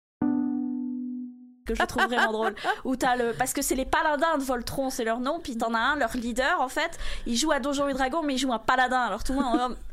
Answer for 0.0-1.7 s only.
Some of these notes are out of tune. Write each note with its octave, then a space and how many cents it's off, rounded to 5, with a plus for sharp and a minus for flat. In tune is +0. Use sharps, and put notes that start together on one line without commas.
B3 +10 D4 +0